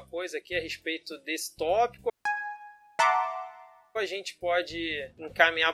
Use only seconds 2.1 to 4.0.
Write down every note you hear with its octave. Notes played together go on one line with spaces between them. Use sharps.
G#5
E5 F#5 A5 A#5 C6 D6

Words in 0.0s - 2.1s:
coisa aqui a respeito desse tópico?